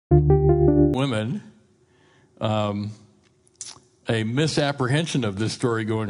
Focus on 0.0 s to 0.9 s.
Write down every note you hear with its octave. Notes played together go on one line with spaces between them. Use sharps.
D2 D3 F4
G4
F4
D4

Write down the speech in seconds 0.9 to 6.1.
women um, a misapprehension of this story going